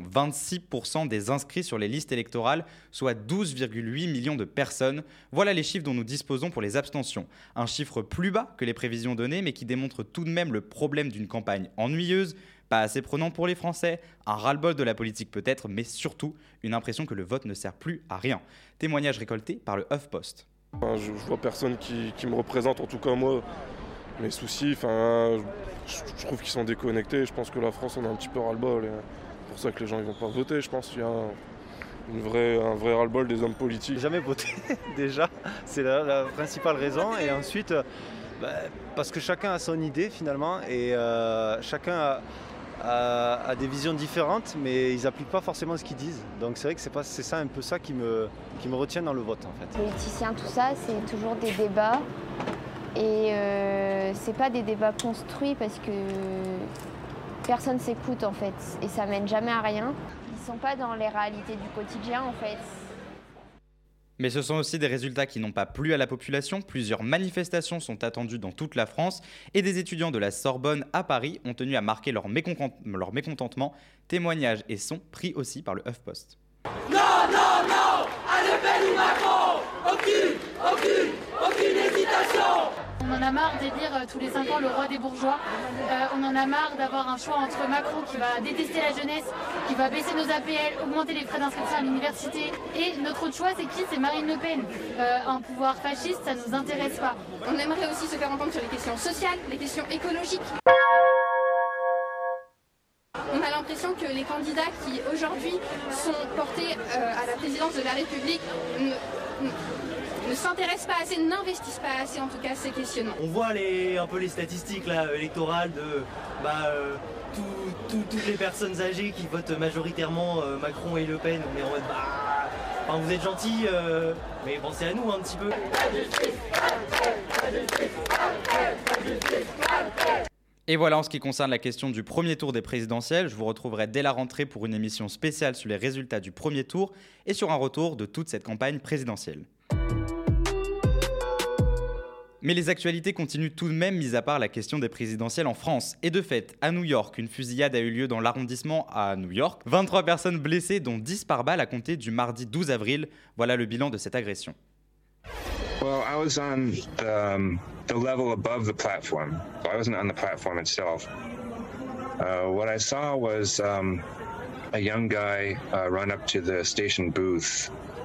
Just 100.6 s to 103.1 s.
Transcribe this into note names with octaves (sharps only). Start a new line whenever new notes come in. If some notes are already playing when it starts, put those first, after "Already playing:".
C5 F5 A#5 C#6 G#6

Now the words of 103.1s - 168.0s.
On a l'impression que les candidats qui aujourd'hui sont portés à la présidence de la République ne s'intéressent pas assez, n'investissent pas assez en tout cas ces questionnements. On voit les, un peu les statistiques là, électorales de bah, euh, toutes les personnes âgées qui votent majoritairement euh, Macron et Le Pen. On est en mode bah, enfin, vous êtes gentils, euh, mais pensez à nous un petit peu. Et voilà en ce qui concerne la question du premier tour des présidentielles. Je vous retrouverai dès la rentrée pour une émission spéciale sur les résultats du premier tour et sur un retour de toute cette campagne présidentielle. Mais les actualités continuent tout de même, mis à part la question des présidentielles en France. Et de fait, à New York, une fusillade a eu lieu dans l'arrondissement à New York. 23 personnes blessées, dont 10 par balle à compter du mardi 12 avril. Voilà le bilan de cette agression. Well, I was on um, the level above the platform. I wasn't on the platform itself. Uh, what I saw was um, a young guy uh, run up to the station booth,